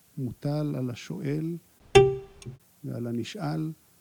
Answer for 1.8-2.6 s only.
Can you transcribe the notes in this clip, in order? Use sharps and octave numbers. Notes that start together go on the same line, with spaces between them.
G4